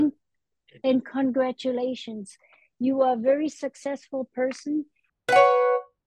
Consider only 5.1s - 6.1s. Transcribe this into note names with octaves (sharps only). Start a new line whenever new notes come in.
B4 C#5 F#5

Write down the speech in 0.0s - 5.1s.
And, and congratulations. You are a very successful person